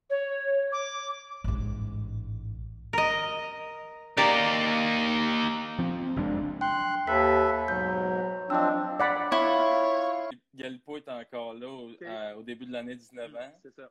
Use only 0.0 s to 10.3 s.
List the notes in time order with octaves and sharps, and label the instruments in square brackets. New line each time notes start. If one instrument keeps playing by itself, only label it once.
[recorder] C#5
D6
[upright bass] A1 G#2
[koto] A#4 D#5
[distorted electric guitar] A#3 D#4 [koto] G4 A#4 D5
[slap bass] F3 C4
F#1 F2 G#3 D4
[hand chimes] G5 [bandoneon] C6 F#6
[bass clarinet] D#2 [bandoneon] A4 B4 E5 [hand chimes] B6
[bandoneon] G#2 B2 [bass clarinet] F#3 [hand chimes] G6
[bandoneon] F3 C4 [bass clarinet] D4 [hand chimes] D#5 E6
[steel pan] D5 F#5 B5
[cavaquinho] E4 [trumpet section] F4 F5 [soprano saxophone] C#5